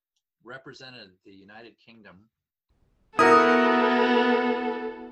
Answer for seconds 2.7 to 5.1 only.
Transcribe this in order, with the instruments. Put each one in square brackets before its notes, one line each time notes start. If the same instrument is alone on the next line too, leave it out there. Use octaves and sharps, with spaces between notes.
[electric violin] B3 A4 [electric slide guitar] E4 F#4 [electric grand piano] A#4 D#6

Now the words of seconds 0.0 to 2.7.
represented the United Kingdom